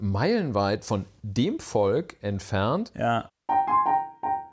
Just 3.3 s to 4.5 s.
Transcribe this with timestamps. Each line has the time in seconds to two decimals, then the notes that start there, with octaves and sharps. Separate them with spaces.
3.49 G5 A#5
3.67 G#5 C6
3.86 G5 A#5
4.23 G5 A#5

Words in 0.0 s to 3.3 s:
meilenweit von dem Volk entfernt Ja.